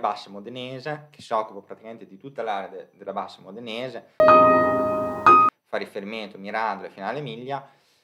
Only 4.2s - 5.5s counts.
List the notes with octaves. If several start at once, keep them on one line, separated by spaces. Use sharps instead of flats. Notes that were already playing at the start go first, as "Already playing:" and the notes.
Already playing: D#5
D#6
D#6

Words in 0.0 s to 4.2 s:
Basse Modenese, che si occupa praticamente di tutta l'area de- della Bassa Modenese,